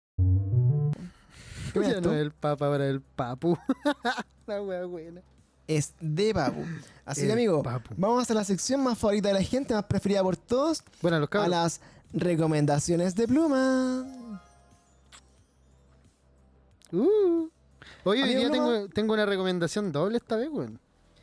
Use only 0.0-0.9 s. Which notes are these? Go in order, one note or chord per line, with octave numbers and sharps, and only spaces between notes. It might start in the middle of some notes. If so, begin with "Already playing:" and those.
F#2
G2
B2
D3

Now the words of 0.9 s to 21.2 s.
weón. ¿Qué Ya no es el papa, ahora es el papu. la weá buena. es de Papu. Así que, amigo, Papu. vamos a la sección más favorita de la gente, más preferida por todos, Bueno, los a cabros. las recomendaciones de pluma. Uh. Oye, hoy día tengo, tengo una recomendación doble esta vez, weón.